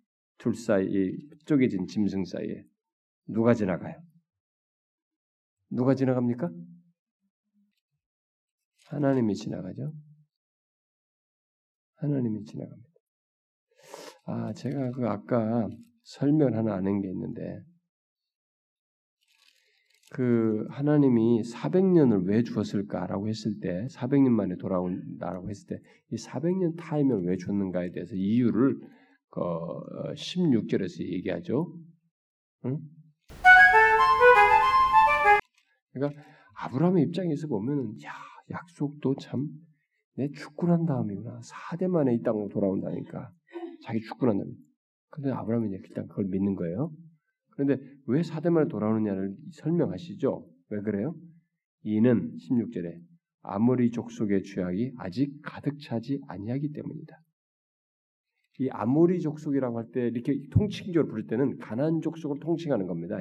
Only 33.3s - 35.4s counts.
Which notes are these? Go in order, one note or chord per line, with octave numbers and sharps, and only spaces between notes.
F#5
G#6
A4
C6
B4
G#4
A5
C6
A5
D5
G#4